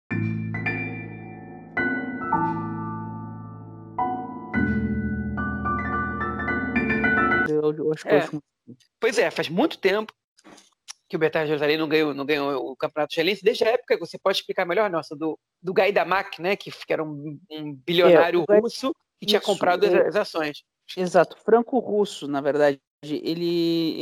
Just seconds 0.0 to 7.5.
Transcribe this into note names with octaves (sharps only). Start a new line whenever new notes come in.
A1 A2 E3 A6 D7
B6
A6 D7
F#6 B6
E6
A1 A2 E3 A5 D6
F#5 B5
E1 D2 D3 F#6 B6
D6 F#6
D6 F#6
B6
A6
D6 F#6
E6 A6
A6
F#6 B6
D2 D3 A6 D7
A6 D7
F#6 B6
E6 A6
F#6 B6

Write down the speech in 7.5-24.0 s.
eu acho que é. Pois é, faz muito tempo que o Betar Jerusalém não ganhou, não ganhou o Campeonato Israelense, desde a época, você pode explicar melhor, nossa, do, do Gaidamak, né, que, que era um, um bilionário é, russo que tinha comprado é. as ações. Exato, franco-russo, na verdade. Ele,